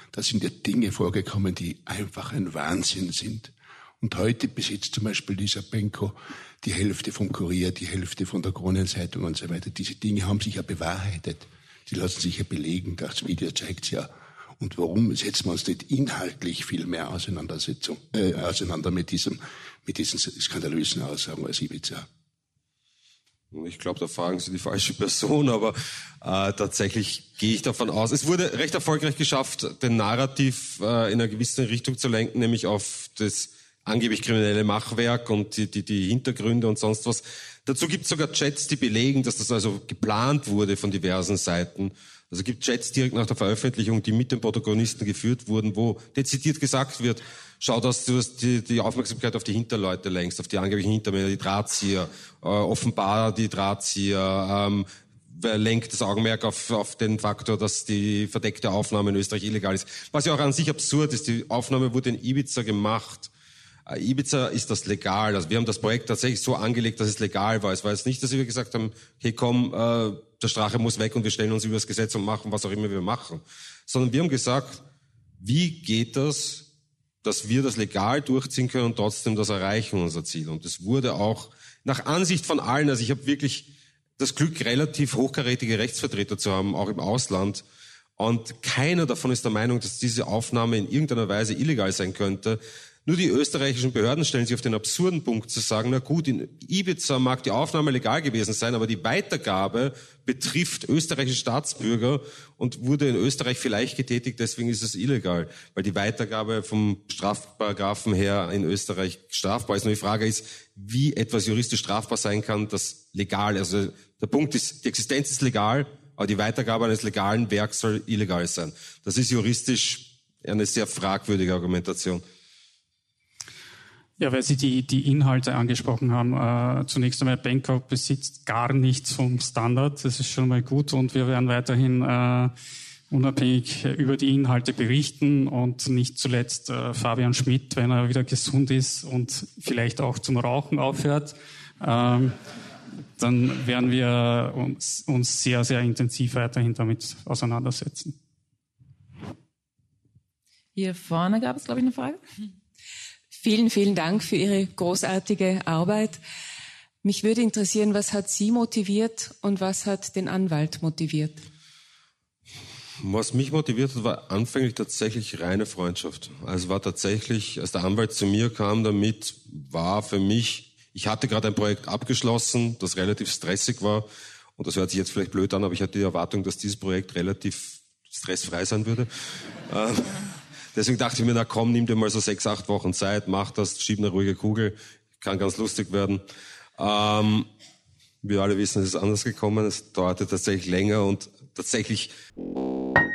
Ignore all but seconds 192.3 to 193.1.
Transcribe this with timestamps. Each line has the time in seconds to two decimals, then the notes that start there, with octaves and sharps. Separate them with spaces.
192.37 F1
192.55 C2
192.96 F1 A#6